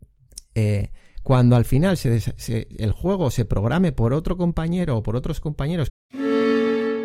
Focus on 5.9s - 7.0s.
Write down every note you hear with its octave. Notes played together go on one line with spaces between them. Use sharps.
A#3 C#4 A4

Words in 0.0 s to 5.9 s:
eh, cuando al final se, el juego se programe por otro compañero o por otros compañeros